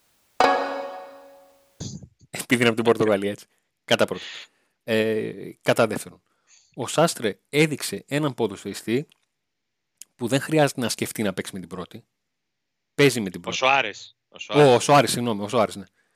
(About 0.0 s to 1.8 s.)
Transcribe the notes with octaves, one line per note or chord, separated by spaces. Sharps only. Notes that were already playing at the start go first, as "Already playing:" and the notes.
C#4 F#4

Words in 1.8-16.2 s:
Επειδή είναι από την Πορτογαλία έτσι. Κατά πρώτον. Ε, κατά δεύτερον, ο Σάστρε έδειξε έναν ποδοσφαιριστή που δεν χρειάζεται να σκεφτεί να παίξει με την πρώτη. Παίζει με την πρώτη. Ο Σοάρες. Ο Σοάρες, συγγνώμη, ο Σοάρες, ναι.